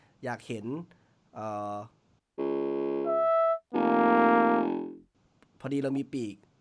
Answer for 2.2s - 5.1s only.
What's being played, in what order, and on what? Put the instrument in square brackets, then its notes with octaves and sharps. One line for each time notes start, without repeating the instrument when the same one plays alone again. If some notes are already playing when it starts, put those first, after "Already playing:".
[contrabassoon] C#2
[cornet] E5
[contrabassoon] F1 [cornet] A#3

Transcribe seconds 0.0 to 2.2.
อยากเห็นเอ่อ